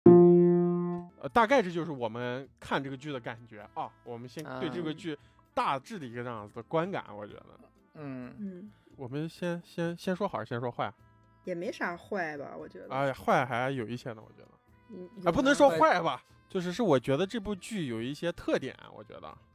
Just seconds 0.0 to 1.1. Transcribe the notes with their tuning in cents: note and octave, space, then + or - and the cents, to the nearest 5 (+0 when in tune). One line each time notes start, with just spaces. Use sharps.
F3 +0